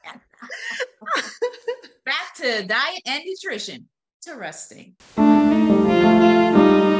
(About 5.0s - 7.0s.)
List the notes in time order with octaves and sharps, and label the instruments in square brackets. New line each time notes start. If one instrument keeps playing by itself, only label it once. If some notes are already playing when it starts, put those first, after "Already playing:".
[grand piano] A3 [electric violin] D4
[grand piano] A3
[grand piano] A3 [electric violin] D#4
[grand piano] G3
[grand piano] F3 [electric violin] F4
[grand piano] A3
[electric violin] F4
[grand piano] G3 [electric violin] D#4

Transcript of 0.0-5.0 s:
Back to diet and nutrition. Interesting.